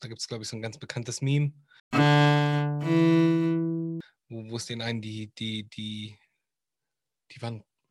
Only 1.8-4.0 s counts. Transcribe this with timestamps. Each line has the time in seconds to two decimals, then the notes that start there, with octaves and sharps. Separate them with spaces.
1.93 D3
2.83 E3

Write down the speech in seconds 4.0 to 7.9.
wo, wo es den einen die, die, die, die Wand,